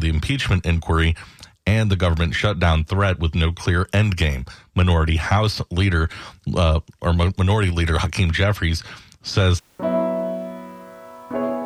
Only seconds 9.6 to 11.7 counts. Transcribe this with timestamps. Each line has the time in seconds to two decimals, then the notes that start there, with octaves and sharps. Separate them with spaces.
9.79 F#3 B3 E4
11.31 B3 E4 G#4 C#5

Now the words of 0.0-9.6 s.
the impeachment inquiry and the government shutdown threat with no clear endgame. Minority House leader uh, or Minority Leader Hakeem Jeffries says